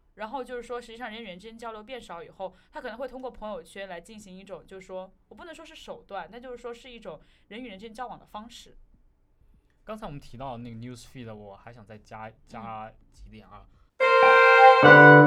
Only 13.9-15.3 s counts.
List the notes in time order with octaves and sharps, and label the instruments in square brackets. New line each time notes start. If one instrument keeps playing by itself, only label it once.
[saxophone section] A#4 C5
[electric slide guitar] G5
[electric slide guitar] D3 B4 [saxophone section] G4 F#5